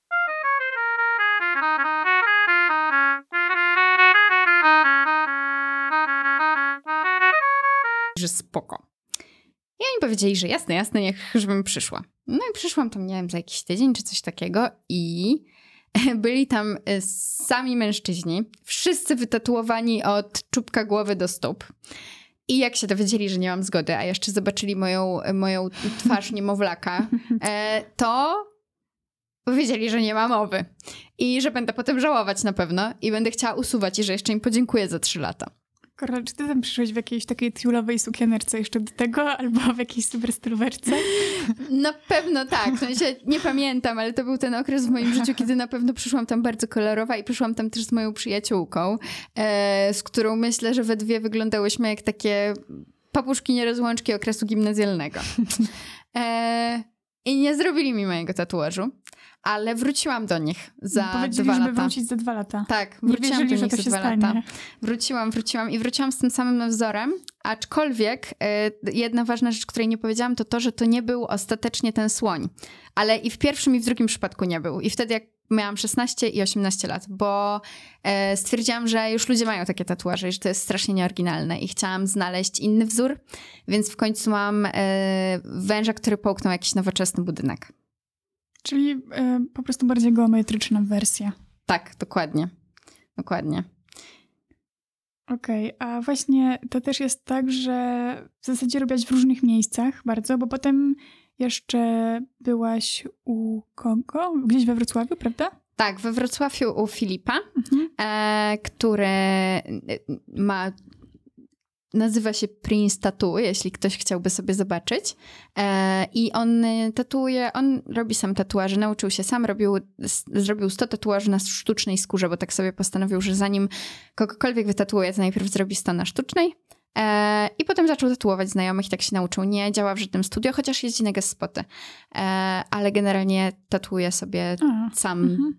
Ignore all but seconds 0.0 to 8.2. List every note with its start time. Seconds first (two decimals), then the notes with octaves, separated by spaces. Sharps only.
0.12 F5
0.28 D#5
0.44 C#5
0.60 C5
0.71 C5
0.76 A#4
0.98 A#4
1.19 G#4
1.41 F4
1.55 C#4
1.62 D#4
1.78 C#4
1.84 D#4
2.05 F#4
2.22 A#4
2.26 G#4
2.48 F4
2.69 D#4
2.91 C#4
3.33 F4
3.50 F#4
3.55 F4
3.76 F#4
3.98 F#4
4.14 G#4
4.30 F#4
4.46 F4
4.62 D#4
4.84 C#4
5.06 D#4
5.27 C#4
5.91 D#4
6.07 C#4
6.23 C#4
6.39 D#4
6.55 C#4
6.87 D#4
7.04 F#4
7.20 F#4
7.32 D#5
7.41 C#5
7.63 C#5
7.84 A#4